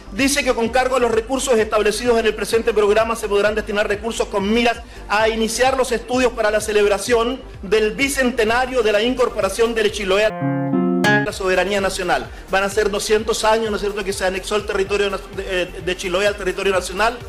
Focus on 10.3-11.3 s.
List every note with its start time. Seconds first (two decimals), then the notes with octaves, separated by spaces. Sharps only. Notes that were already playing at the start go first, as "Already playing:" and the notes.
Already playing: F3
10.41 C#3
10.73 F#3 C4 F4
11.04 C#3 G#3